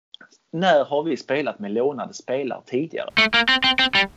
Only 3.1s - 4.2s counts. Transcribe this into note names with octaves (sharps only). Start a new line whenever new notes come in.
A3
A#3
C4
C4
C4
G3